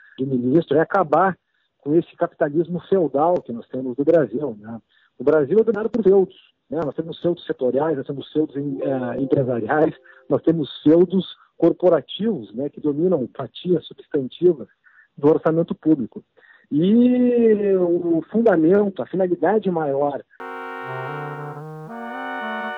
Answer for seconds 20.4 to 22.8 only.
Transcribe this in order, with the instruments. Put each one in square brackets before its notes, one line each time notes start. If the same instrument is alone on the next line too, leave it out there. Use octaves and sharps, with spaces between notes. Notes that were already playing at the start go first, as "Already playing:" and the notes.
Already playing: [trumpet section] C4 F#4 A#4
[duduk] C3
D3
D3
D3
D#3
[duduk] A#3 [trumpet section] F#4 A#4 D5 F#5
[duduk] C4
A3
A3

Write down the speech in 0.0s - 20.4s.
do ministro é acabar com esse capitalismo feudal que nós temos no Brasil. Né? O Brasil é dominado por feudos. Né? Nós temos feudos setoriais, nós temos feudos uh, empresariais, nós temos feudos corporativos né, que dominam fatias substantivas do orçamento público. E o fundamento, a finalidade maior